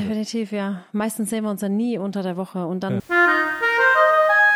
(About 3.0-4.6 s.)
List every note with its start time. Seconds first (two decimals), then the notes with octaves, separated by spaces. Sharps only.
3.10 F4
3.27 D#4
3.62 A#4
3.79 C5
3.96 D#5
4.12 D#5
4.29 G#5